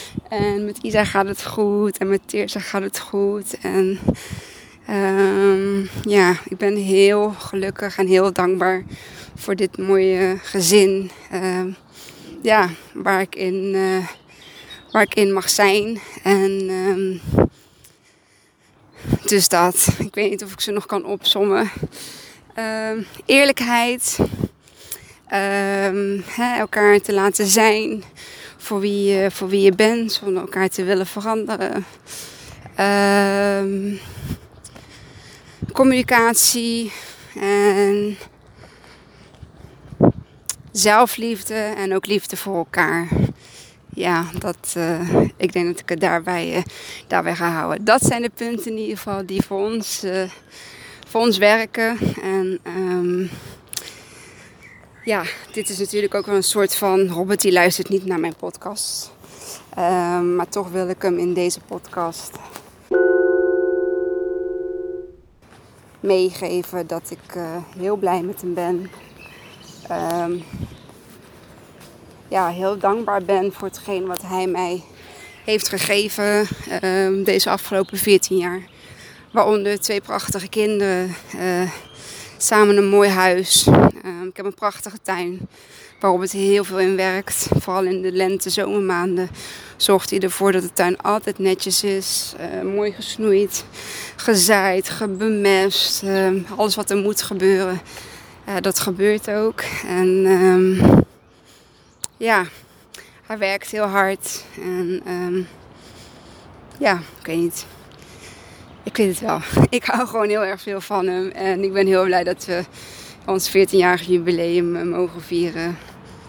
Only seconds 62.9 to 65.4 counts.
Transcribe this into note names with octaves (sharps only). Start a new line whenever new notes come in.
F4 F#4 A4 C5 F#6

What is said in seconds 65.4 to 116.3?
meegeven dat ik uh, heel blij met hem ben. Um, ja, heel dankbaar ben voor hetgeen wat hij mij heeft gegeven um, deze afgelopen 14 jaar. Waaronder twee prachtige kinderen, uh, samen een mooi huis. Um, ik heb een prachtige tuin waarop het heel veel in werkt. Vooral in de lente, zomermaanden zorgt hij ervoor dat de tuin altijd netjes is. Uh, mooi gesnoeid, gezaaid, gebemest. Uh, alles wat er moet gebeuren, uh, dat gebeurt ook. En um, ja, hij werkt heel hard. En um, ja, ik weet niet. Ik weet het wel. Ik hou gewoon heel erg veel van hem. En ik ben heel blij dat we ons 14-jarig jubileum mogen vieren